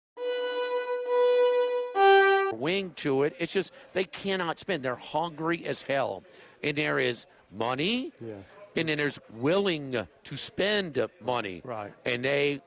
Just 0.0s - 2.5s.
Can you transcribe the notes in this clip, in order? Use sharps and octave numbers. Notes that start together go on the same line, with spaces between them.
B4
B4
G4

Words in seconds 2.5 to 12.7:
wing to it. It's just they cannot spend. They're hungry as hell, and there is money, Yes. And then there's willing to spend money, Right. And they